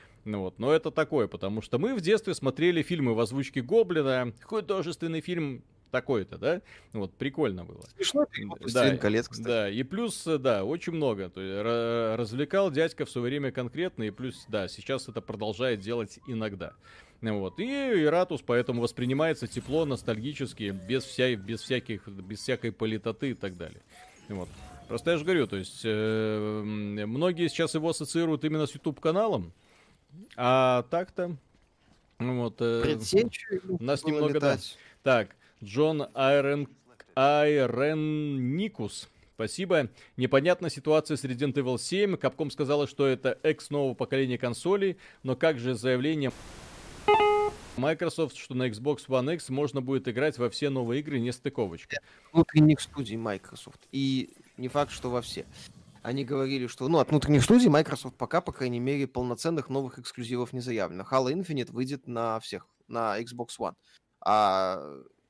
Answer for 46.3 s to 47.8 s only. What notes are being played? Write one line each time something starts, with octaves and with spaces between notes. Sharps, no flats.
G#4
A5
G#4